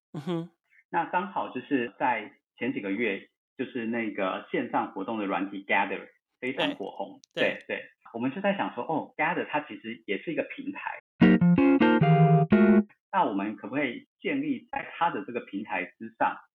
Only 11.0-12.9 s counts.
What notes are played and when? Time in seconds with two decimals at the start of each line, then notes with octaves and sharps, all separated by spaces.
11.22 F#3 A#3 D#4 G4 A#4 C5
11.41 F3
11.58 C#4 F4 C5
11.80 A#3 D#4 F4 A#4 C5 A5
12.01 D#3 E3 G4 G#4 F5
12.52 G#3 A3 F4 F#4 A#4 E5